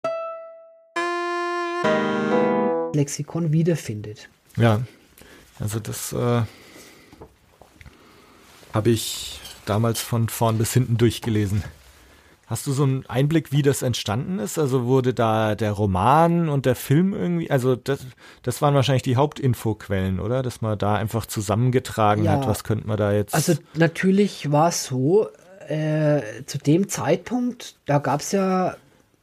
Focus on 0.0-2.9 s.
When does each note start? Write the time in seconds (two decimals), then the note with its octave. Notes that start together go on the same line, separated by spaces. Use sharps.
0.04 E5
0.96 F4
1.84 D#3 G#3 A#3 G4 B4 D#5
2.31 E3 B3